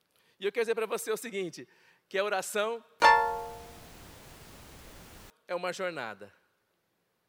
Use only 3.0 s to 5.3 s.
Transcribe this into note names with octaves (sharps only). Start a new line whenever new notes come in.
A#4 C#5 F5 A5